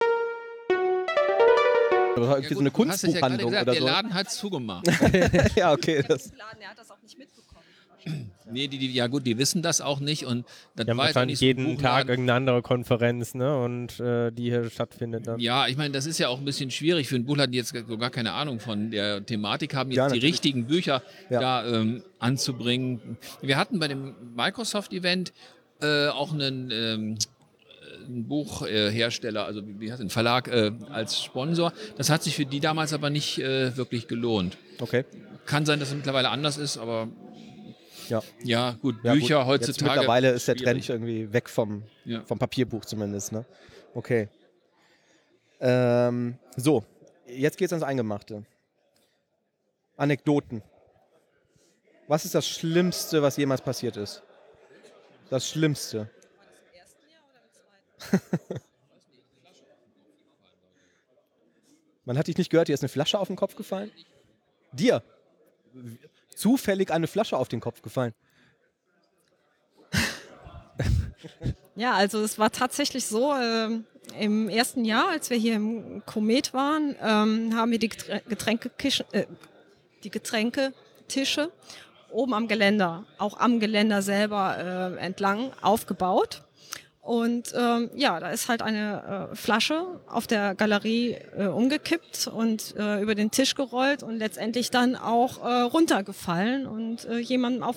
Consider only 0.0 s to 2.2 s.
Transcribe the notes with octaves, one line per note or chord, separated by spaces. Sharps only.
A#4
F#4
E5
D5
G4
A#4
B4
D5
B4
A#4
F#4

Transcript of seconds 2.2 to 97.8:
Aber das war irgendwie ja, gut, so eine Kunstbuchhandlung ja gesagt, oder so. Der Laden hat zugemacht. ja, okay. Das. Laden, der hat das auch nicht mitbekommen. Nee, die, die, ja gut, die wissen das auch nicht und das ja, wahrscheinlich so jeden Tag irgendeine andere Konferenz, ne? Und äh, die hier stattfindet dann. Ja, ich meine, das ist ja auch ein bisschen schwierig für einen Buchladen, die jetzt so gar keine Ahnung von der Thematik haben, jetzt ja, die richtigen Bücher ja. da ähm, anzubringen. Wir hatten bei dem Microsoft-Event äh, auch einen ähm, ein Buchhersteller, also wie heißt ein Verlag äh, als Sponsor. Das hat sich für die damals aber nicht äh, wirklich gelohnt. Okay. Kann sein, dass es mittlerweile anders ist, aber ja, ja gut, ja, Bücher gut. heutzutage. Jetzt mittlerweile ist der Trend irgendwie weg vom, ja. vom Papierbuch zumindest. Ne? Okay. Ähm, so, jetzt geht's ans Eingemachte. Anekdoten. Was ist das Schlimmste, was jemals passiert ist? Das Schlimmste. Man hat dich nicht gehört, dir ist eine Flasche auf den Kopf gefallen? Dir? Zufällig eine Flasche auf den Kopf gefallen. Ja, also es war tatsächlich so, äh, im ersten Jahr, als wir hier im Komet waren, ähm, haben wir die Getränke, äh, die Getränketische oben am Geländer, auch am Geländer selber äh, entlang aufgebaut. Und ähm, ja, da ist halt eine äh, Flasche auf der Galerie äh, umgekippt und äh, über den Tisch gerollt und letztendlich dann auch äh, runtergefallen und äh, jemandem auf